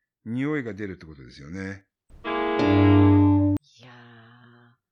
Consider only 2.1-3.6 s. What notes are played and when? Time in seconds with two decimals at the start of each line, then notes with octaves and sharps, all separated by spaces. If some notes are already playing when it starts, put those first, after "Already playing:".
2.25 G#3 A#3 E4
2.59 G2 D4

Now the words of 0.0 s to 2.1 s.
匂いが出るってことですよね。